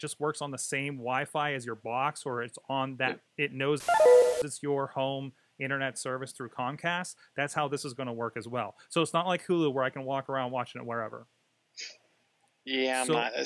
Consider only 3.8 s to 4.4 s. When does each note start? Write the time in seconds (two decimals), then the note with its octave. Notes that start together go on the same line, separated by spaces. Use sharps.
3.88 F5
3.94 A5
4.00 D#5
4.05 B4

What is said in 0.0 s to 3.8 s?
just works on the same Wi-Fi as your box, or it's on that it knows